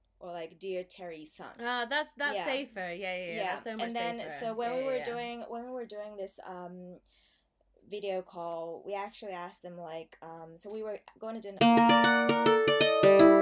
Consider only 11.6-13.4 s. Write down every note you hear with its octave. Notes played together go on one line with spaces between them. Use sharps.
A#3
A#4
D5
F#5
A#4
A4
D5
D#5
G3
E4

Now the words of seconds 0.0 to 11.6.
or like Dear Terry San. Ah, that's that's yeah. safer. Yeah, yeah, yeah. yeah. so much and then safer. so when yeah, we were doing when we were doing this um video call we actually asked them like um so we were going to do an